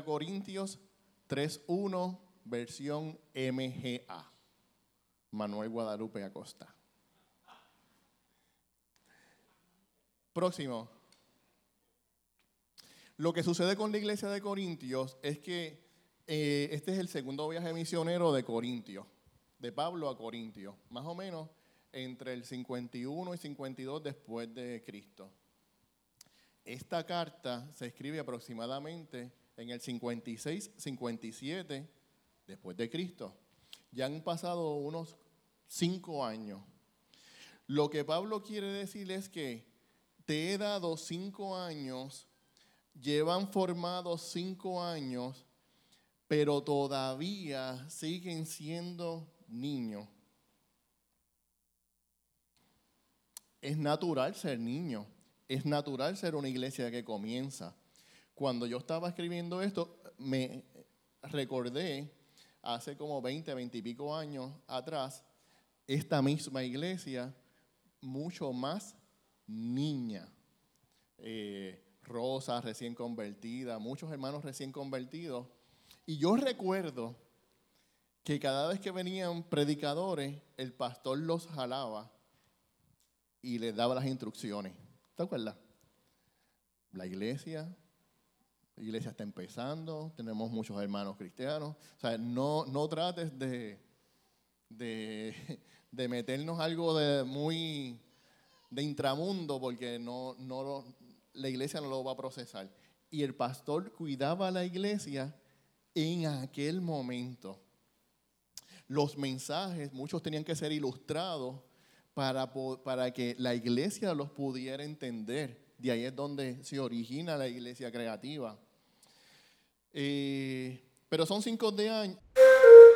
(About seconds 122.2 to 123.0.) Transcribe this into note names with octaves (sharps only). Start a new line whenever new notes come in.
C5
C5
A#4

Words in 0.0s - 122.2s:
Corintios 3.1, versión MGA. Manuel Guadalupe Acosta. Próximo. Lo que sucede con la iglesia de Corintios es que eh, este es el segundo viaje misionero de Corintios, de Pablo a Corintios, más o menos entre el 51 y 52 después de Cristo. Esta carta se escribe aproximadamente en el 56, 57 después de Cristo. Ya han pasado unos cinco años. Lo que Pablo quiere decir es que te he dado cinco años, llevan formados cinco años, pero todavía siguen siendo niños. Es natural ser niño, es natural ser una iglesia que comienza. Cuando yo estaba escribiendo esto, me recordé hace como 20, 20 y pico años atrás, esta misma iglesia, mucho más niña. Eh, Rosa recién convertida, muchos hermanos recién convertidos. Y yo recuerdo que cada vez que venían predicadores, el pastor los jalaba y les daba las instrucciones. ¿Te acuerdas? La iglesia, la iglesia está empezando, tenemos muchos hermanos cristianos. O sea, no, no trates de, de, de meternos algo de muy de intramundo porque no, no, la iglesia no lo va a procesar. Y el pastor cuidaba a la iglesia en aquel momento. Los mensajes, muchos tenían que ser ilustrados para, para que la iglesia los pudiera entender. De ahí es donde se origina la iglesia creativa. Eh, pero son cinco, de